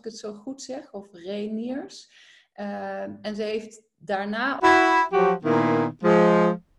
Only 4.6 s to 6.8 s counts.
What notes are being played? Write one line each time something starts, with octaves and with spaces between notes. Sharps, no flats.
E4 F#4
F3 F#3 F#4 G4
A#2 D#3 A#3 B3 E4
F3 G#3